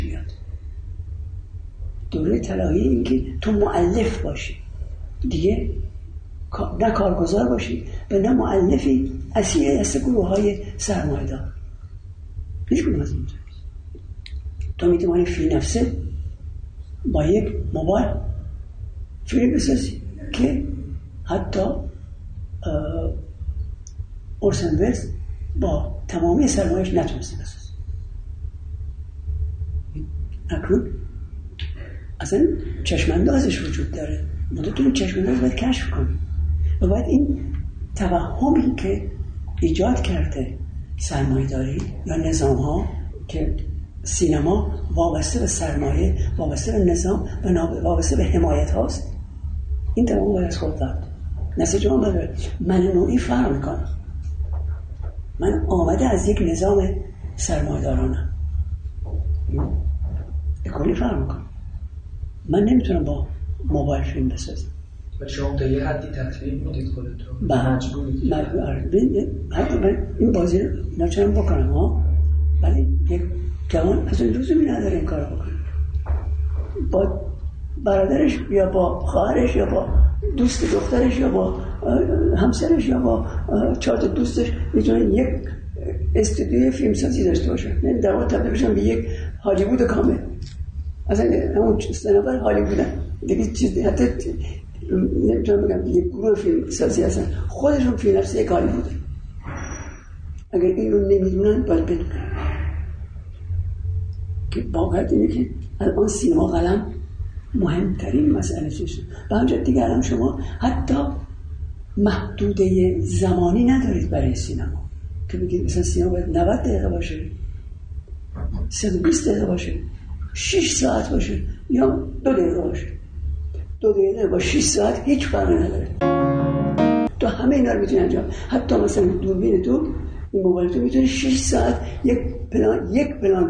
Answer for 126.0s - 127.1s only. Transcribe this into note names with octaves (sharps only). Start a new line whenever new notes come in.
D#2 C#4 F4
C#3
D#2
G#3
G#3 A#3 D#4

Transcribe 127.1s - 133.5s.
تو همه اینا رو می‌تونی انجام. حتی مثلا دوربین تو این موبایل تو می‌تونی 6 ساعت یک پلان یک پلان